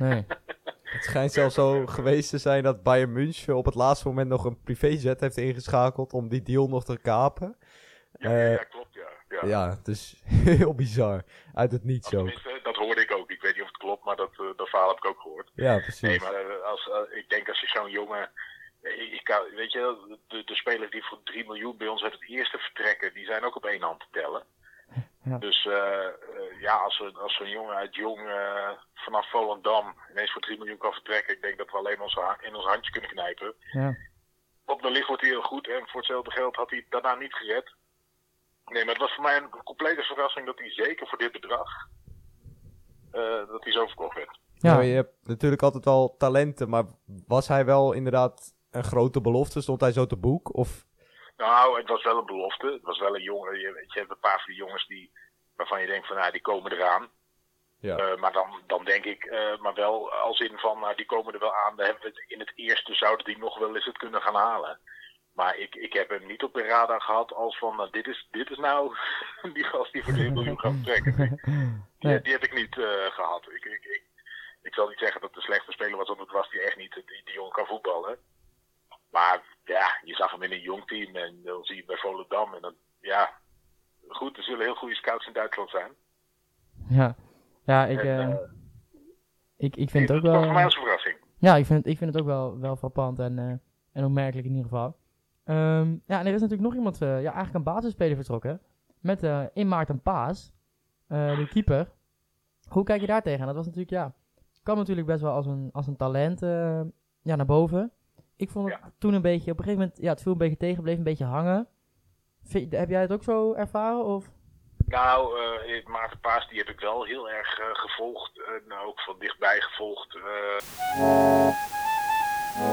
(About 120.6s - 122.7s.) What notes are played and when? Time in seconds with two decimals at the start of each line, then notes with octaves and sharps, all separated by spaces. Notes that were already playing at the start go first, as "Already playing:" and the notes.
120.80 F#5
120.91 F#2 C#3 F#3 A3 G#5
121.73 G#5
121.85 A5
121.97 G#5
122.09 A5
122.21 G#5
122.54 A2 G#3 B3 G#5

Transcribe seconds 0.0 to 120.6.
Nee. Het schijnt zelfs zo geweest te zijn dat Bayern München op het laatste moment nog een privéjet heeft ingeschakeld om die deal nog te kapen. Ja, ja, klopt, ja. ja. Ja, het is heel bizar. Uit het niets ook. Tenminste, dat hoorde ik ook. Ik weet niet of het klopt, maar dat, eh, dat verhaal heb ik ook gehoord. Ja, Nee, precies. maar eh, als, ik denk als je zo'n jongen. Ik kan, weet je, de, de spelers die voor 3 miljoen bij ons uit het eerste vertrekken, die zijn ook op één hand te tellen. Ja. Dus eh, eh, ja, als, we, als zo'n jongen uit Jong eh, vanaf Volendam ineens voor 3 miljoen kan vertrekken, ik denk dat we alleen onze ha- in ons handje kunnen knijpen. Ja. op de licht wordt hij heel goed. En voor hetzelfde geld had hij daarna niet gered. Nee, maar het was voor mij een complete verrassing dat hij zeker voor dit bedrag. eh, dat hij zo verkocht werd. Ja, Nou, je hebt natuurlijk altijd wel talenten, maar was hij wel inderdaad een grote belofte? Stond hij zo te boek? Of Nou, het was wel een belofte. Het was wel een jongen. Je, weet, je hebt een paar van die jongens die, waarvan je denkt van, nou, die komen eraan. ja. Eh, maar dan, dan denk ik, eh, maar wel als in van, nou, die komen er wel aan. Dan hebben we het in het eerste zouden die nog wel eens het kunnen gaan halen. Maar ik, ik heb hem niet op de radar gehad als van, nou, dit, is, dit is nou die gast die voor 3 miljoen gaat vertrekken. Die, die heb ik niet eh, gehad. Ik, ik, ik, ik zal niet zeggen dat het een slechte speler was, want het was die echt niet. Die, die jongen kan voetballen. Maar ja, je zag hem in een jong team en dan zie je bij Volendam. En dan, ja, goed, er zullen heel goede scouts in Duitsland zijn. ja. ja ik, En, eh, eh, ik, ik vind het ook voor mij wel... als een verrassing. Ja, ik vind, ik vind het ook wel, wel frappant en, eh, en opmerkelijk in ieder geval. Ehm, ja, en er is natuurlijk nog iemand, ja, eigenlijk een basisspeler vertrokken. Met in Maarten Paas, eh, de keeper. Hoe kijk je daar tegen? Dat was natuurlijk, ja, kwam natuurlijk best wel als een, als een talent ja, naar boven. Ik vond het Ja. toen een beetje, op een gegeven moment, ja, het viel een beetje tegen, bleef een beetje hangen. Vind- heb jij het ook zo ervaren? Of? Nou, eh Maarten Paas die heb ik wel heel erg eh, gevolgd. En ook van dichtbij gevolgd eh,